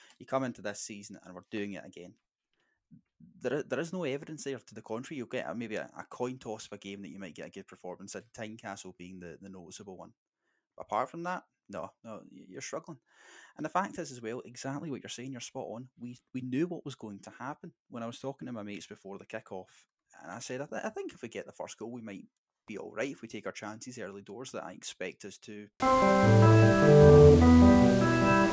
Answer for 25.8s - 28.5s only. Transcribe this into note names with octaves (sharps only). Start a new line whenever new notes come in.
C4
G3
A2
E4
G3
D3
E2
E2
B3
G3
B2
E4
G3